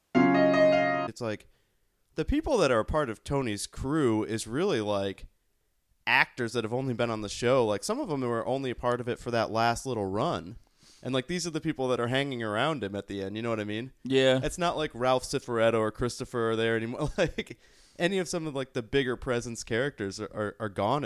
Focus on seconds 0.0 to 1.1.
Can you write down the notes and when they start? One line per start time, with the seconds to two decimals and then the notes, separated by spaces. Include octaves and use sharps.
0.15 C#3 F#3 C#4 F4 F5
0.34 D#5
0.54 D#5
0.72 F5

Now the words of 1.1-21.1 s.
it's like the people that are a part of Tony's crew is really like actors that have only been on the show. Like some of them were only a part of it for that last little run. And like these are the people that are hanging around him at the end. You know what I mean? Yeah, It's not like Ralph Cifaretto or Christopher are there anymore. Like any of some of like the bigger presence characters are, are, are gone